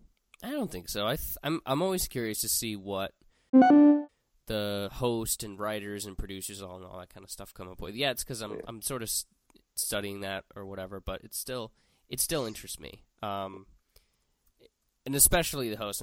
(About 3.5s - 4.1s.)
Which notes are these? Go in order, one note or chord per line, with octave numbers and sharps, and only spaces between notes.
C4
F#5
D4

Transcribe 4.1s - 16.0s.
the host and writers and producers all and all that kind of stuff come up with. Yeah, it's because I'm I'm sort of studying that or whatever, but it's still it still interests me. Um, and especially the host.